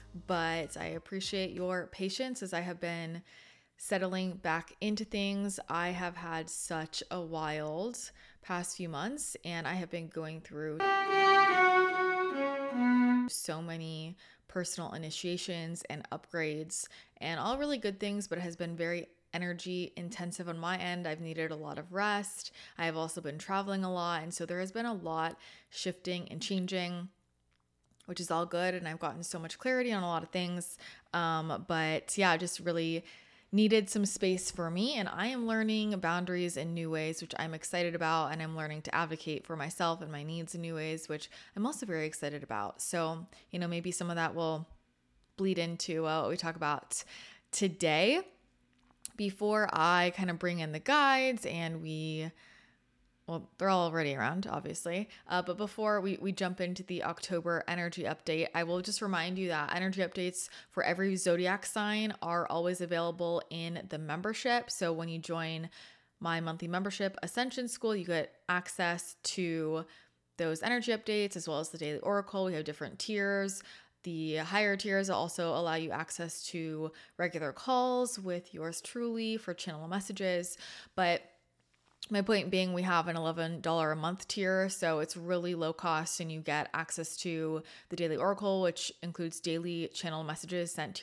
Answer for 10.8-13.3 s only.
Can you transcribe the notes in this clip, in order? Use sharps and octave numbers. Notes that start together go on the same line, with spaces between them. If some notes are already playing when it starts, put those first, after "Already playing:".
Already playing: G4
G4
F#4
F#4
C#4
B3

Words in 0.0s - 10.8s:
but I appreciate your patience as I have been settling back into things. I have had such a wild past few months, and I have been going through